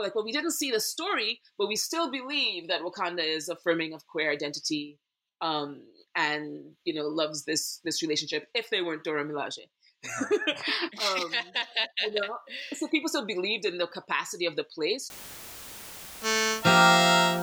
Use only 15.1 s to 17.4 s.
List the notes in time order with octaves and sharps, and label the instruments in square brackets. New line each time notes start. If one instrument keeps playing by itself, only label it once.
[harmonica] A3
[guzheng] F3 A#3 G4 [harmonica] E5 F5 A#5